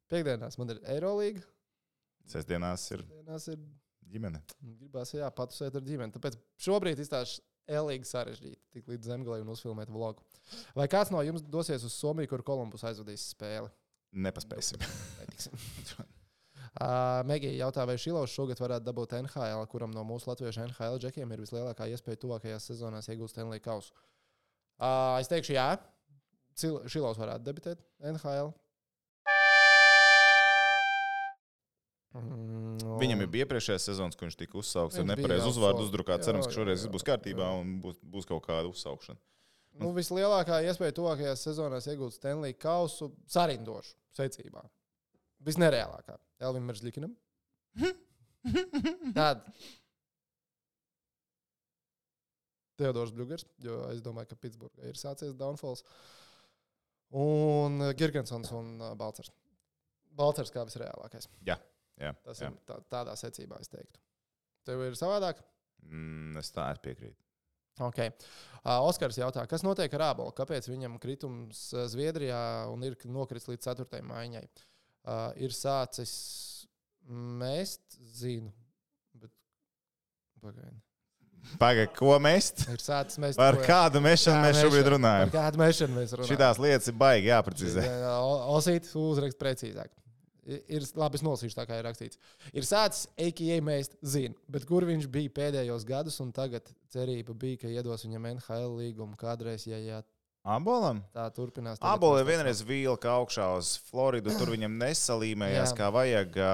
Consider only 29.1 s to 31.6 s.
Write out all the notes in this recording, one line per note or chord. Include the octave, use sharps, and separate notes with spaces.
D5 G5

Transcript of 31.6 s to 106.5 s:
Mm, un- Viņam ir bija iepriekšējais sezonas, kad viņš tika uzsaukts ar nepareizu uzvārdu so- uzdrukāt. jā, Cerams, ka jā, šoreiz jā. viss būs kārtībā un būs, būs kaut kāda uzsaukšana. Nu, vislielākā iespēja tuvākajās sezonās iegūt Stanley kausu sarindošu secībā. Visnereālākā. Elvim Meržļikinam. Tad. Teodors Bļūgers, jo es domāju, ka Pitsburgā ir sācies downfalls. Un uh, Girgensons un uh, Balcers. Balcers kā visreālākais. Jā, jā, Tas jā. ir tā, tādā secībā, es teiktu. Tev ir savādāk? Mm, es tā es piekrītu. Okay. Uh, Oskars jautā, kas notiek ar Ābolu? Kāpēc viņam kritums Zviedrijā un ir nokritis līdz 4. maiņai? Uh, ir sācis mēst, zinu, bet pagaidi. Pagaid, ko mēs? Ir sācis mēst. Par ko- kādu mešanu mēs šobrīd mešanu. runājam? Par kādu mešanu mēs runājam? Šitās lietas ir baigi jāprecizē. Osīt, uzrakst precīzāk. Ir labi, es nolasīšu tā, kā ir rakstīts. Ir sācis AKA mēst, zinu, bet kur viņš bija pēdējos gadus, un tagad cerība bija, ka iedos viņam NHL līgumu kādreiz, ja, ja Abolam? tā turpinās. tā vienreiz vilka augšā uz Floridu, tur viņam nesalīmējās, Jā. kā vajag